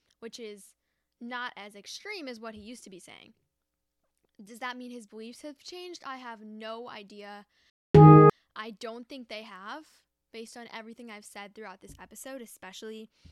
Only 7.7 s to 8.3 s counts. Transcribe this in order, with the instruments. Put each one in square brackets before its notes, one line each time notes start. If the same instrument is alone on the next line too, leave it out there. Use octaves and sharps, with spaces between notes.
[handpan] D#3 G#4